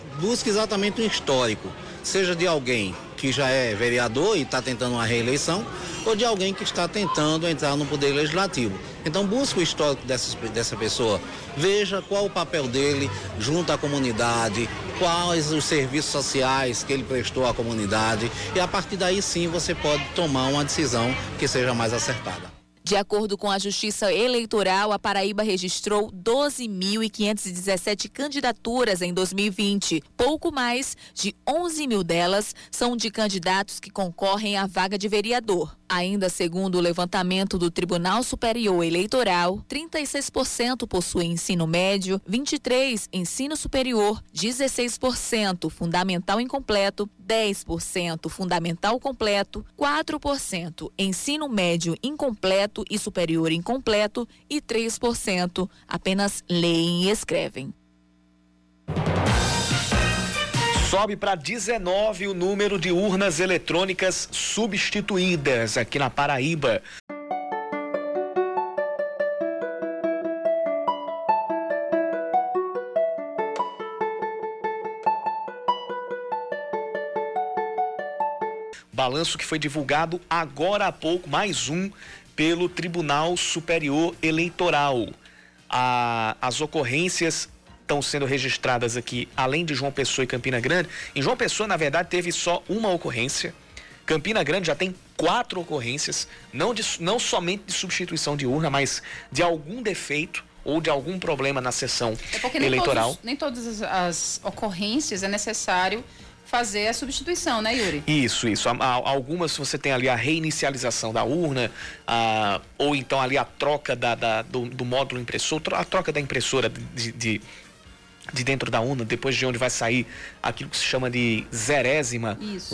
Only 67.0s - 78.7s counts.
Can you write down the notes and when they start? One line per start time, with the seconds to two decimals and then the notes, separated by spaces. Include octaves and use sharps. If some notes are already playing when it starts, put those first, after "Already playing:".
67.09 D4
67.31 F#5
67.52 A4
67.72 D4
67.94 D5
68.15 F#4
68.36 F#4
68.57 A5
68.78 D5
68.99 D5
69.20 D5
69.41 E4
69.61 B4
69.82 E4
70.04 E4
70.24 E4
70.45 E5
70.66 D4
70.88 B5
71.08 E5
71.29 A5
71.49 E4
71.70 D5
71.92 E4
72.13 B4
72.33 F#5
72.55 F#4
72.75 B4
72.96 E5
73.18 D4
73.38 A4
73.59 B5
73.79 A4
74.01 A4
74.22 A4
74.43 A4
74.64 A4
74.85 A4
75.06 A5
75.26 A5
75.48 B4
75.68 B5
75.89 B4
76.11 B4
76.32 A5
76.52 D5
76.73 A4
76.95 D5
77.16 A4
77.36 F#5
77.57 A4
77.78 F#5
77.99 D5
78.20 A5
78.41 A4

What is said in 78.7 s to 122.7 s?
Balanço que foi divulgado agora há pouco, mais um, pelo Tribunal Superior Eleitoral. A- as ocorrências estão sendo registradas aqui, além de João Pessoa e Campina Grande. Em João Pessoa, na verdade, teve só uma ocorrência. Campina Grande já tem quatro ocorrências, não, de- não somente de substituição de urna, mas de algum defeito ou de algum problema na sessão É porque nem, eleitoral. todos- nem todas as, as ocorrências é necessário fazer a substituição, né, Yuri? Isso, isso. Algumas você tem ali a reinicialização da urna, a- ou então ali a troca da, da- do, do módulo impressor, a troca da impressora de, de, de dentro da urna, depois de onde vai sair aquilo que se chama de zerésima, Isso.